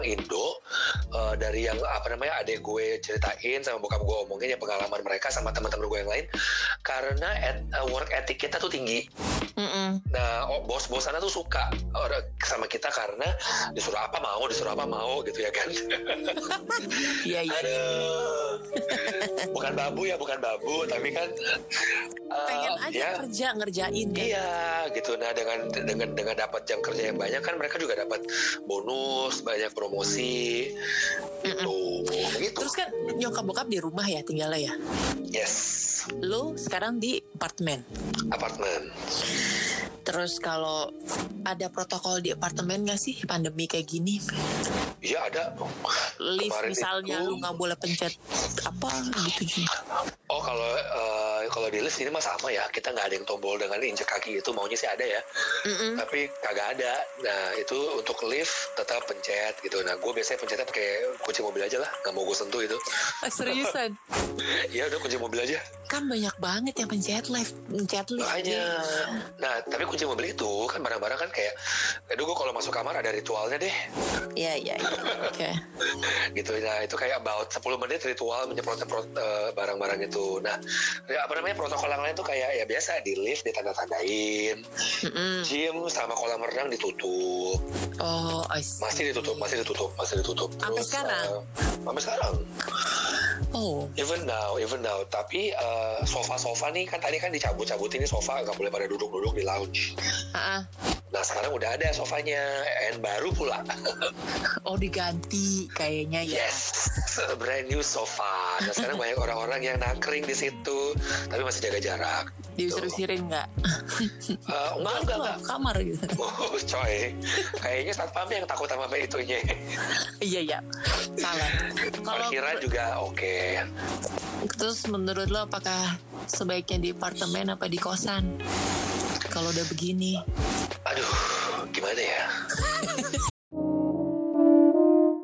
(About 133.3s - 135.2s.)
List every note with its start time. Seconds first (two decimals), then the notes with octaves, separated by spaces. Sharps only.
133.53 E2 C#3 F#3 C#4 D#4
133.93 D4 E4
134.33 D4 E4
134.73 D#4 F4